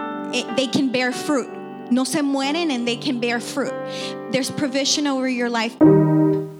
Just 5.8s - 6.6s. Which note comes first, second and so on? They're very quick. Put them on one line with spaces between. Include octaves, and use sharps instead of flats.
D#4 D#3 G3